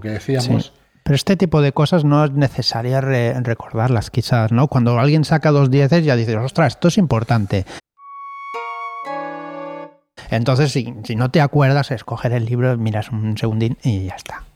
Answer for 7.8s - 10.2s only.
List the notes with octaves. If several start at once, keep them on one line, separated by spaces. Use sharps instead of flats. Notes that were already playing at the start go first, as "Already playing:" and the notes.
C#6
A#4 F5 D#6
E3 D4 C#5 G#5 B5